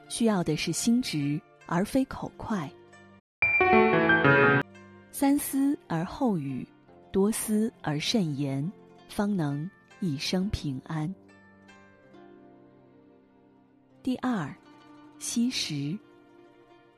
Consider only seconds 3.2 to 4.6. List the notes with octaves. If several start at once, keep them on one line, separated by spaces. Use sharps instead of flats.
D7
F#4
A3
E3
G6
C#3
B2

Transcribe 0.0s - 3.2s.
需要的是心直，而非口快。